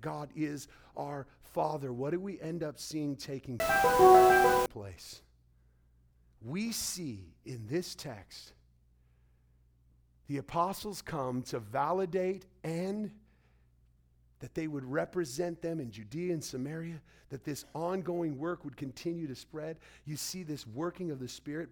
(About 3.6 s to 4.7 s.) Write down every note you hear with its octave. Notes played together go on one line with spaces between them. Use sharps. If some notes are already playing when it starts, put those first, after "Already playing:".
Already playing: E5
G5
B4
F#4
E5
G5
B4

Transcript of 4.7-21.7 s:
place? We see in this text the apostles come to validate and that they would represent them in Judea and Samaria, that this ongoing work would continue to spread. You see this working of the Spirit,